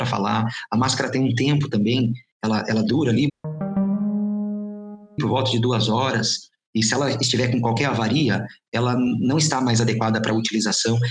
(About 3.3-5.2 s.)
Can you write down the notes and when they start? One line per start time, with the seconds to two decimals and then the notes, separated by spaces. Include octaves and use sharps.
3.44 D#3
3.61 G3
3.76 G3
3.93 G#3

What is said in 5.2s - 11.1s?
por volta de duas horas. E se ela estiver com qualquer avaria, ela não está mais adequada para utilização.